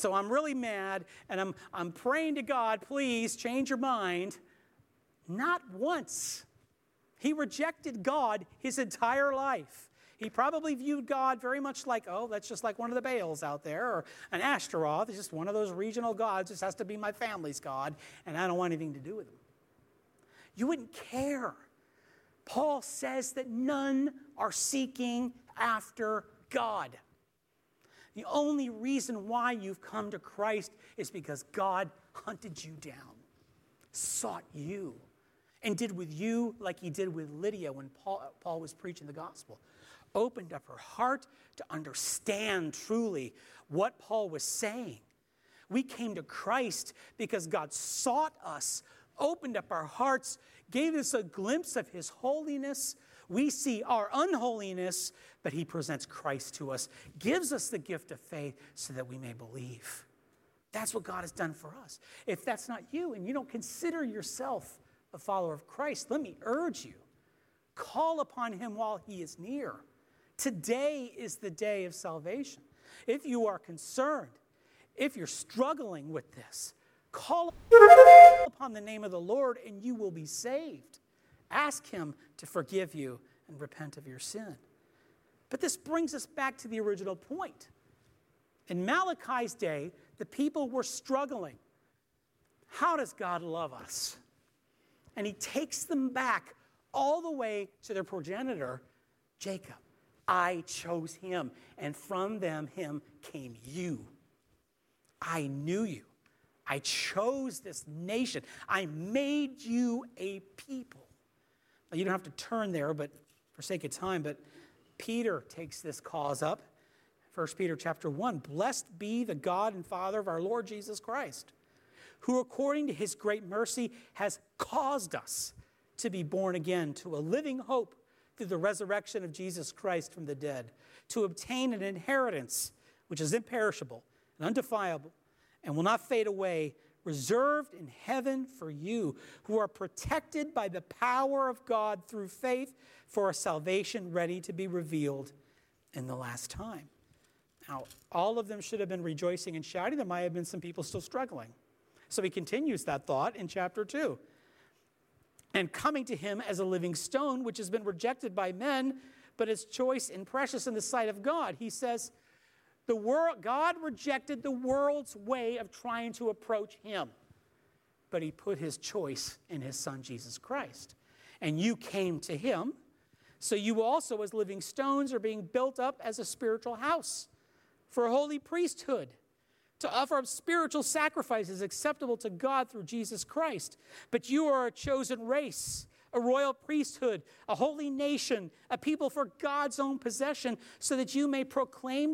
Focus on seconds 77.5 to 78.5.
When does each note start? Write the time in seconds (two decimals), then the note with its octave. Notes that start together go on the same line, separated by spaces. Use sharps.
77.72 A#4
77.80 G#4
77.88 F5
77.97 C5
78.05 F5